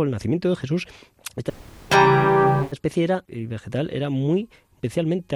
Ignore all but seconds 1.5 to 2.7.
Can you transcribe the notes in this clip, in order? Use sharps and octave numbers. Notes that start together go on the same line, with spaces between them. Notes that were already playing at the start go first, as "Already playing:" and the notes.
C#3 E3 G3 G4 A#5